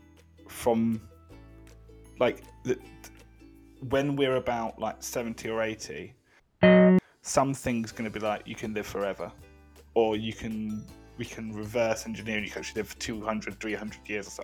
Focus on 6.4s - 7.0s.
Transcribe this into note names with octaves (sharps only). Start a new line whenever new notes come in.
F#3 D#5